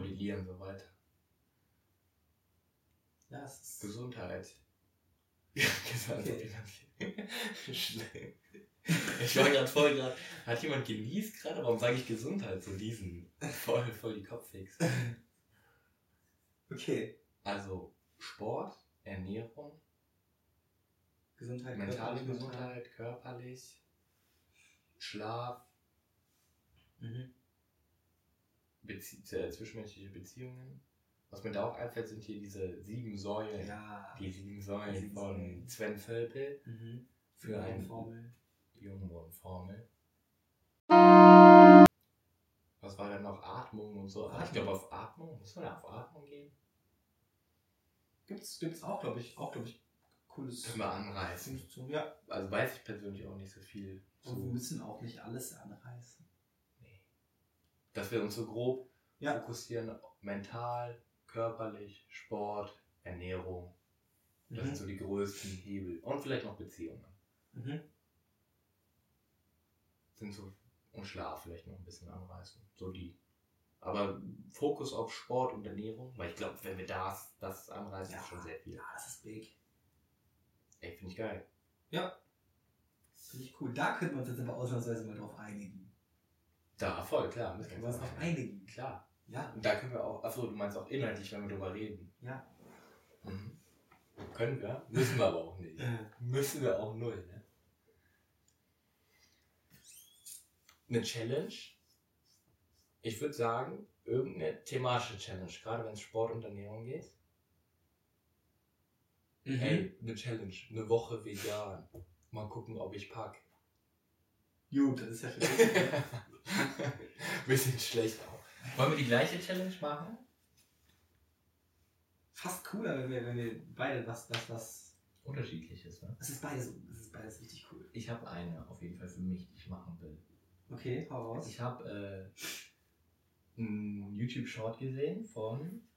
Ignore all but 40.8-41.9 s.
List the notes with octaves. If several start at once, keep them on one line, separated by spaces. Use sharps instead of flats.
F#3 D#4 F4
F#3
D4